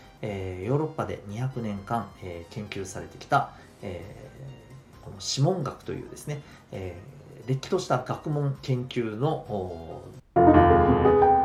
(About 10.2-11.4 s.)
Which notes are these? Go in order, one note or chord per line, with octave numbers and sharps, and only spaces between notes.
F1 F4
D#4
D#2 F4
G#3
B2
B3 G#4
G5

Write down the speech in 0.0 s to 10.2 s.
えー、ヨーロッパで200年間、えー、研究されてきた、えー、この指紋学というですね、えー、れっきとした学問研究の